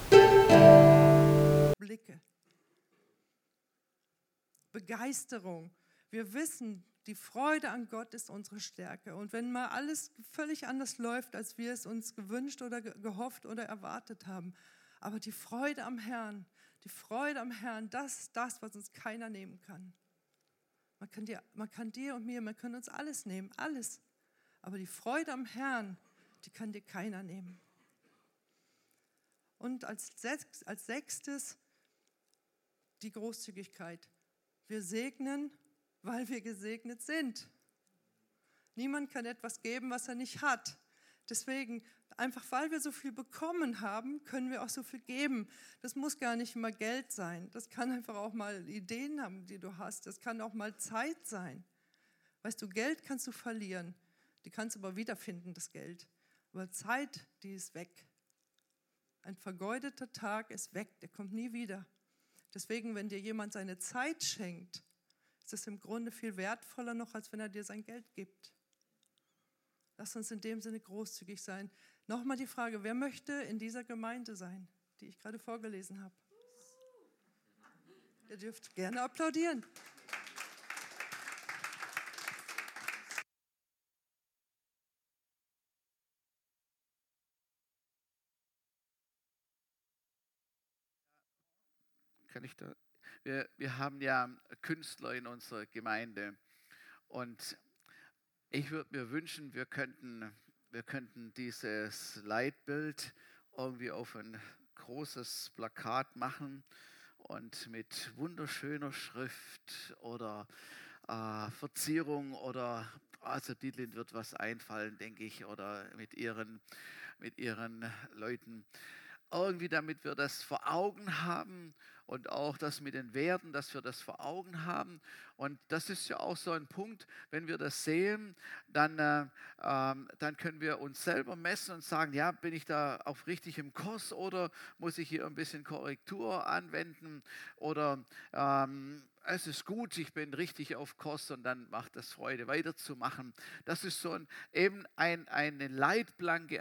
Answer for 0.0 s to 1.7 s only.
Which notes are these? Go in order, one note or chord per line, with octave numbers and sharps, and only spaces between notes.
G4 A4
D3 G3 E4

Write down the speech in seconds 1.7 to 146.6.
Blicke. Begeisterung. Wir wissen, die Freude an Gott ist unsere Stärke. Und wenn mal alles völlig anders läuft, als wir es uns gewünscht oder gehofft oder erwartet haben, aber die Freude am Herrn, die Freude am Herrn, das ist das, was uns keiner nehmen kann. Man kann, dir, man kann dir und mir, man kann uns alles nehmen, alles. Aber die Freude am Herrn, die kann dir keiner nehmen. Und als, als sechstes die Großzügigkeit. Wir segnen, weil wir gesegnet sind. Niemand kann etwas geben, was er nicht hat. Deswegen, einfach weil wir so viel bekommen haben, können wir auch so viel geben. Das muss gar nicht immer Geld sein. Das kann einfach auch mal Ideen haben, die du hast. Das kann auch mal Zeit sein. Weißt du, Geld kannst du verlieren. Die kannst du aber wiederfinden, das Geld. Aber Zeit, die ist weg. Ein vergeudeter Tag ist weg, der kommt nie wieder. Deswegen, wenn dir jemand seine Zeit schenkt, ist es im Grunde viel wertvoller noch, als wenn er dir sein Geld gibt. Lass uns in dem Sinne großzügig sein. Nochmal die Frage, wer möchte in dieser Gemeinde sein, die ich gerade vorgelesen habe? Ihr dürft gerne applaudieren. Kann ich da? Wir, wir haben ja Künstler in unserer Gemeinde und ich würde mir wünschen, wir könnten, wir könnten dieses Leitbild irgendwie auf ein großes Plakat machen und mit wunderschöner Schrift oder äh, Verzierung oder also Dietlin wird was einfallen, denke ich, oder mit ihren, mit ihren Leuten irgendwie, damit wir das vor Augen haben und auch das mit den Werten, dass wir das vor Augen haben. Und das ist ja auch so ein Punkt, wenn wir das sehen, dann, äh, äh, dann können wir uns selber messen und sagen, ja, bin ich da auf richtigem Kurs oder muss ich hier ein bisschen Korrektur anwenden oder ähm, es ist gut, ich bin richtig auf Kurs und dann macht das Freude weiterzumachen. Das ist so ein, eben ein, eine Leitplanke,